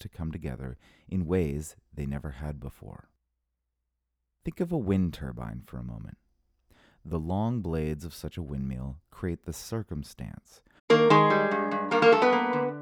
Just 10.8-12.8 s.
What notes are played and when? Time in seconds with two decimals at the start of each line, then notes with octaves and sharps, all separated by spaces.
10.90 D#3 A#3 A#4
11.10 D#3 G#3 G#4
11.30 G3
11.51 G2
11.71 G2
11.91 G2 A#3 A#4
12.02 A#3 A#4
12.12 G2 A3 A4
12.22 B3 B4
12.32 A#3
12.53 D3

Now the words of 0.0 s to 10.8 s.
to come together in ways they never had before. Think of a wind turbine for a moment. The long blades of such a windmill create the circumstance